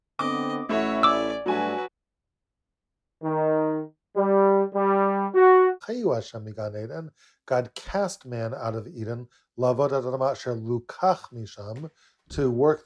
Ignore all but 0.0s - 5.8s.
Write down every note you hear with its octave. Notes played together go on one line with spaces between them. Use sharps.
D3 B3 C4 D#5 D6
A1 A3 E4 F#4 C#5
D5 G#5 D6 E6
G2 F#3 A3 D4 F#4 B4 G#5
D#3
G3
G3
F#4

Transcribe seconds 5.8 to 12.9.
Hashem migan Eden, God cast man out of Eden, lavod sher lukach misham, to work